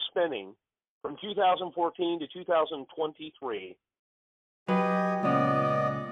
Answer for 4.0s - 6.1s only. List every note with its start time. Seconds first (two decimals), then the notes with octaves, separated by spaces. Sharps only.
4.68 F#3 G4 B4 D#5 G#5
5.23 C#2 A#2 B3 C#4 D5 D#5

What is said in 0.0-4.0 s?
spending from 2014 to 2023,